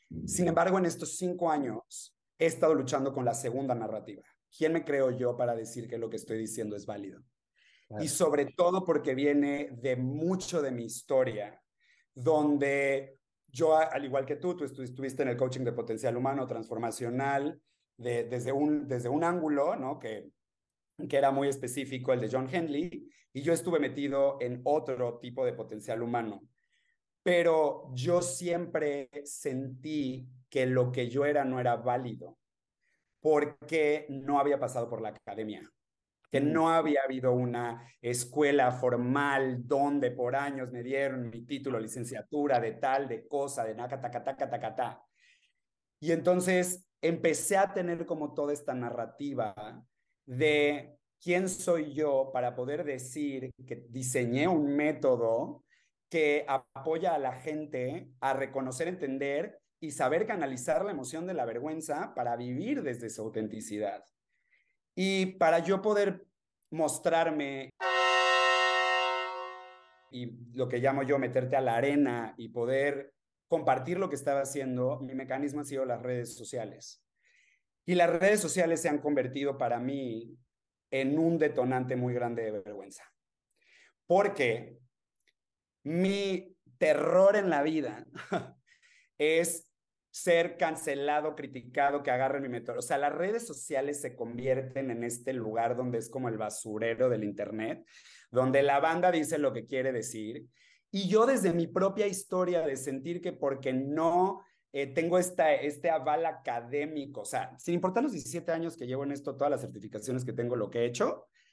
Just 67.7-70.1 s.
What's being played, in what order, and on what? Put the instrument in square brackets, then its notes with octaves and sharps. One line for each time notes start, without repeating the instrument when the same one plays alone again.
[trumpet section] F#4 C5 E5 A#5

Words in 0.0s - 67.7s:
Sin embargo, en estos cinco años he estado luchando con la segunda narrativa. ¿Quién me creo yo para decir que lo que estoy diciendo es válido? Y sobre todo porque viene de mucho de mi historia, donde yo, al igual que tú, tú estuviste en el coaching de potencial humano transformacional, desde, un, desde un ángulo, ¿no? Que, que era muy específico, el de John Henley, y yo estuve metido en otro tipo de potencial humano. Pero yo siempre sentí que lo que yo era no era válido, porque no había pasado por la academia, que mm. no había habido una escuela formal donde por años me dieron mi título, licenciatura de tal, de cosa, de naca, taca, taca, taca, taca. Y entonces empecé a tener como toda esta narrativa de quién soy yo para poder decir que diseñé un método que apoya a la gente a reconocer, entender y saber canalizar la emoción de la vergüenza para vivir desde su autenticidad. Y para yo poder mostrarme